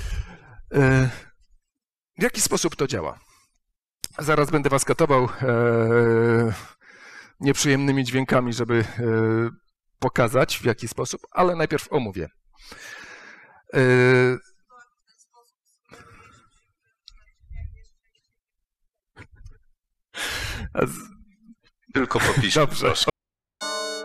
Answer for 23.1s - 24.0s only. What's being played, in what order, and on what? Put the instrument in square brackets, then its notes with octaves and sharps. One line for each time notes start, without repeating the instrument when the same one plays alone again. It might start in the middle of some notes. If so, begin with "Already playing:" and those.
[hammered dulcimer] G#3 D4 A4 [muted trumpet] F#5